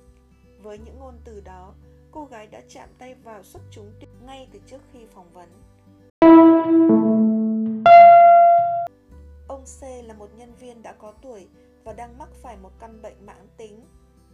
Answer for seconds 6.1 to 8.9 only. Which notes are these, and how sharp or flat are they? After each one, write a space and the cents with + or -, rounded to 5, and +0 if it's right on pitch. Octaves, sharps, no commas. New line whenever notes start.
E4 -10
A3 +0
F5 -25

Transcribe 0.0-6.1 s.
Với những ngôn từ đó, cô gái đã chạm tay vào xuất chúng ngay từ trước khi phỏng vấn.